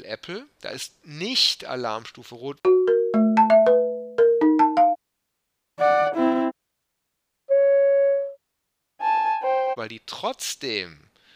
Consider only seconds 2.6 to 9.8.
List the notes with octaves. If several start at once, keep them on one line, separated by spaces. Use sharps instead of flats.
F#4
A#4
A3
A5
E5
B4
A#4
D#4
A5
F5
D5 F#5
C4 E4
C#5
G#5 A5
C5 G5